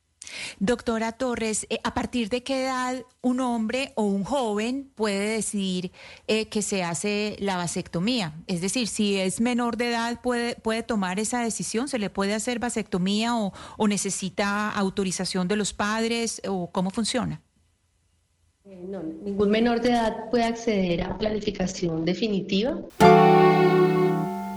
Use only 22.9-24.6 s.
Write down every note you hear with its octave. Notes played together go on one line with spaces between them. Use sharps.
E3 G3 D4 F#4 A4 F5 D6